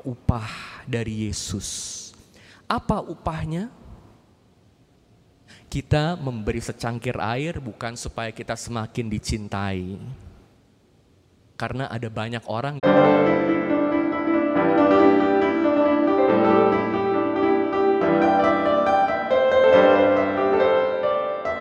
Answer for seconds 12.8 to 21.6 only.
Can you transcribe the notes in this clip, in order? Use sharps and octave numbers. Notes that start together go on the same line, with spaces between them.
G2 D3 G3 C5
C5
A4
E4
E4
D4
E4
E4
E4
D4
G2 E3 G3 E4
D4
G4
E4
G4
E4
D4
D4
E4
G4
C5
A2 G3 A4
A4
G4
E4
G4
D4
G4
E4
G4
G2 E3 G3 E5
G5
D5
E5
D5
G5
E5
C5
C5
A4
G2 G3 C5
C5
E5
G4
A4
C5
D5
E5